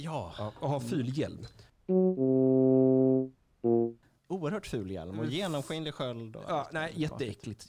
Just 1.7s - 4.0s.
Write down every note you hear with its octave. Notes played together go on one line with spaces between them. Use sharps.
F#3
C3
A#2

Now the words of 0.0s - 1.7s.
Ja. Ja, och har ful hjälm.